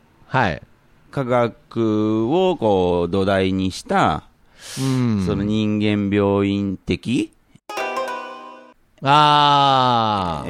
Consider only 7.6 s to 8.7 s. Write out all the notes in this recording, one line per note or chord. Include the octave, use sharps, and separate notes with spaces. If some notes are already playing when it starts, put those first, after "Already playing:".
G#4
C3 D#3 B3 G4
C5
B4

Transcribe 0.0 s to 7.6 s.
はい。科学をこう土台にした、うん。その人間病院的、